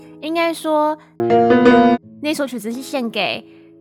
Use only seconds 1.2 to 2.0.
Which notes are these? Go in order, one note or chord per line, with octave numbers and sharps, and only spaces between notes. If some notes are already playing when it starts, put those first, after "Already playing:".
Already playing: A#2
A#3
B3
B3
A#3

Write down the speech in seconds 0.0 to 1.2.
应该说。